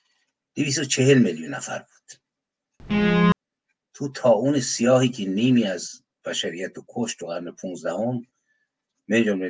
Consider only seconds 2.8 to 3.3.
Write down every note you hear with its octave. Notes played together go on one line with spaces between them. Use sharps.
F3 G#3